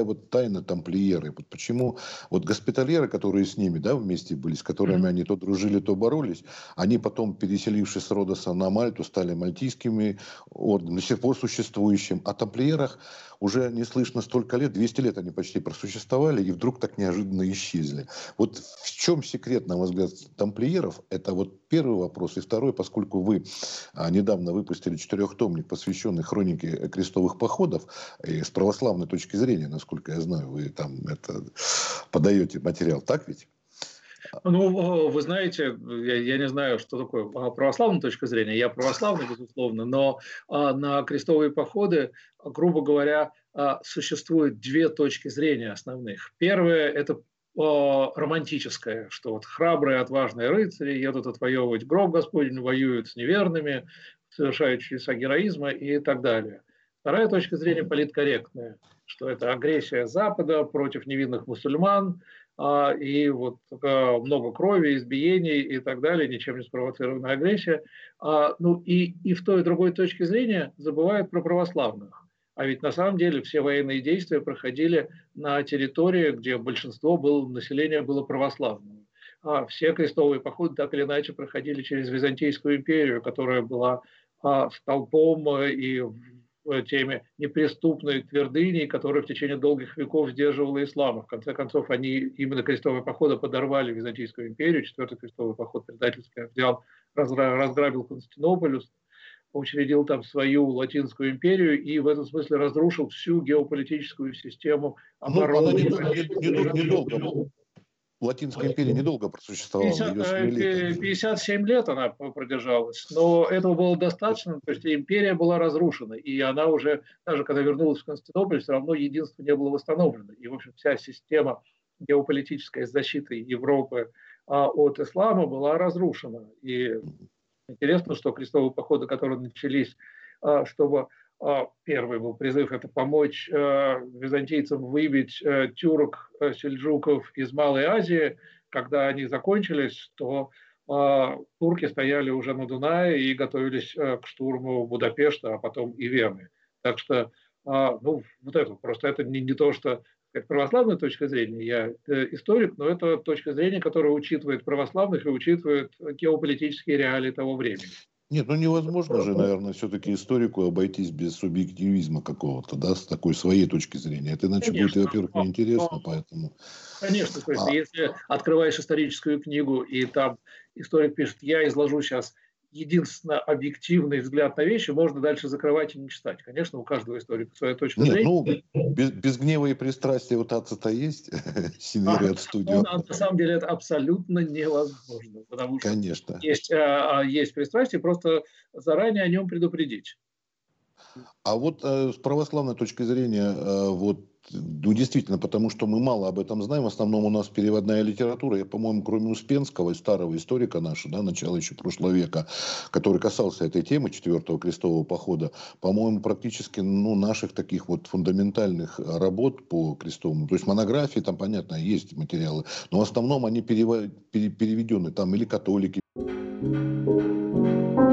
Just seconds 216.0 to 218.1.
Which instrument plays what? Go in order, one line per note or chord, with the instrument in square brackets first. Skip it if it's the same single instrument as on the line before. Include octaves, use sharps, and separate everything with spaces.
[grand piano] G#3 C4 F#4
C#3 G#3 D#4
G#3 D#4 G#4
C#3 F#3 A#3 D#4
[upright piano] C4 [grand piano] F#4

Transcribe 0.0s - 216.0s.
вот тайна тамплиеры, вот почему вот госпитальеры, которые с ними, да, вместе были, с которыми mm-hmm. они то дружили, то боролись, они потом, переселившись с Родоса на Мальту, стали мальтийскими орденами, до сих пор существующим. О тамплиерах уже не слышно столько лет, 200 лет они почти просуществовали, и вдруг так неожиданно исчезли. Вот в чем секрет, на мой взгляд, тамплиеров? Это вот первый вопрос. И второй, поскольку вы а, недавно выпустили четырехтомник, посвященный хронике крестовых походов, и с православной точки зрения, насколько я знаю, вы там это подаете материал, так ведь? Ну, вы знаете, я, я не знаю, что такое православная точка зрения. Я православный, безусловно, но а, на крестовые походы, грубо говоря, а, существует две точки зрения основных. Первая– это а, романтическое, что вот храбрые, отважные рыцари едут отвоевывать гроб Господень, воюют с неверными, совершают чудеса героизма и так далее. Вторая точка зрения политкорректная, что это агрессия Запада против невинных мусульман, а, и вот много крови, избиений и так далее, ничем не спровоцированная агрессия. А, ну и, и в той и другой точке зрения забывают про православных. А ведь на самом деле все военные действия проходили на территории, где большинство было, населения было православным. А все крестовые походы так или иначе проходили через Византийскую империю, которая была а, столпом и теме неприступной твердыни, которая в течение долгих веков сдерживала ислам. В конце концов, они именно крестовые походы подорвали Византийскую империю. Четвертый крестовый поход предательский взял, разграбил Константинополь, учредил там свою Латинскую империю и в этом смысле разрушил всю геополитическую систему обороны. Ну, недолго, Латинская империя недолго просуществовала. 50, 57 лет она продержалась, но этого было достаточно, то есть империя была разрушена, и она уже, даже когда вернулась в Константинополь, все равно единство не было восстановлено. И, в общем, вся система геополитической защиты Европы а, от ислама была разрушена. И интересно, что крестовые походы, которые начались, а, чтобы первый был призыв– это помочь э, византийцам выбить э, тюрок, э, сельджуков из Малой Азии. Когда они закончились, то а, турки стояли уже на Дунае и готовились к штурму Будапешта, а потом и Вены. Так что, а, ну, вот это просто это не, не то, что как православная точка зрения, я историк, но это точка зрения, которая учитывает православных и учитывает геополитические реалии того времени. Нет, ну невозможно же, наверное, все-таки историку обойтись без субъективизма какого-то, да, с такой своей точки зрения. Это иначе Конечно, будет, во-первых, неинтересно, поэтому... Конечно, то есть, а... если открываешь историческую книгу, и там историк пишет, я изложу сейчас единственно объективный взгляд на вещи, можно дальше закрывать и не читать. Конечно, у каждого историка своя точка Нет, зрения. Ну, без, без гнева и пристрастия вот ата-то есть, Синери от студии. На самом деле это абсолютно невозможно, потому что Конечно. Есть, а, а, есть пристрастие, просто заранее о нем предупредить. А вот э, с православной точки зрения, э, вот ну, действительно, потому что мы мало об этом знаем. В основном у нас переводная литература. Я, по-моему, кроме Успенского, старого историка нашего, да, начала еще прошлого века, который касался этой темы четвертого крестового похода, по-моему, практически ну, наших таких вот фундаментальных работ по крестовому, то есть монографии, там, понятно, есть материалы, но в основном они перев... переведены, там или католики